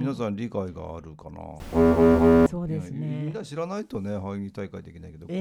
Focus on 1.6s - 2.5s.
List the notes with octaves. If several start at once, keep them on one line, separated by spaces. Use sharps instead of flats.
E2
E2
E2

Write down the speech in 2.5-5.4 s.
そうですね。みんな知らないとね肺元気大会できないけど、ええ。